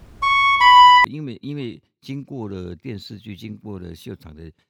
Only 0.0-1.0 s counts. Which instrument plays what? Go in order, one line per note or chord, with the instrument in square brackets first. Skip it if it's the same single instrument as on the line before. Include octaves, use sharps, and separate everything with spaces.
[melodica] C#6
B5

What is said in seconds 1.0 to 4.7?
因为因为经过了电视剧，经过了秀场的